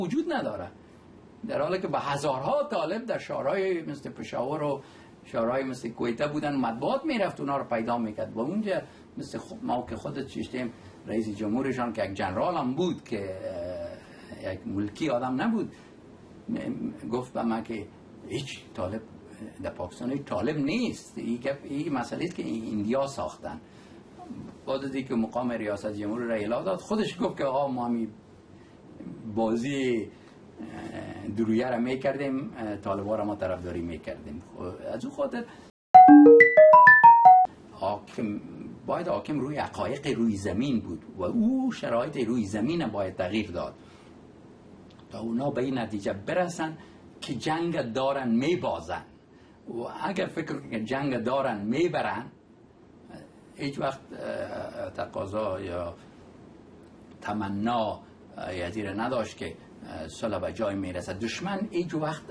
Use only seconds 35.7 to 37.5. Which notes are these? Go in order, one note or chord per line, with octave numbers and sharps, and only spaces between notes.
F#5
D4
A#4
B6
D#5
B5
A6
A#5
F#5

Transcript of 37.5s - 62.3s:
حاکم باید حاکم روی حقایق روی زمین بود و او شرایط روی زمین باید تغییر داد. تا اونا به این نتیجه برسن که جنگ دارن میبازن و اگر فکر که جنگ دارن می‌برن هیچ وقت تقاضا یا تمنا یزیر نداشت که صلح به جای می‌رسه دشمن هیچ وقت